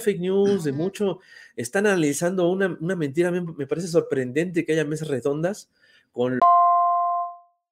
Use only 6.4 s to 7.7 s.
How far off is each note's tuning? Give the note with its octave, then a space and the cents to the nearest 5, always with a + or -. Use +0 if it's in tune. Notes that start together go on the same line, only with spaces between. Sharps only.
F5 +0 C6 +0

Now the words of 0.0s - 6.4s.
fake news, de mucho, están analizando una, mentira, me parece sorprendente que haya mesas redondas con